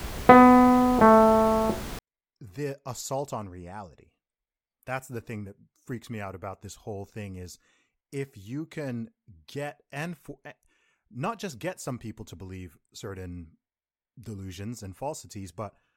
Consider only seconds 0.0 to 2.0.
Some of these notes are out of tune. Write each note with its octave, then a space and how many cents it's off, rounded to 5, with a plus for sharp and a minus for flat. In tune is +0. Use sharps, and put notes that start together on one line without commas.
B3 +20
A3 +5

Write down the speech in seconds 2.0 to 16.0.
the assault on reality. That's the thing that freaks me out about this whole thing is if you can get and for, eh, not just get some people to believe certain delusions and falsities but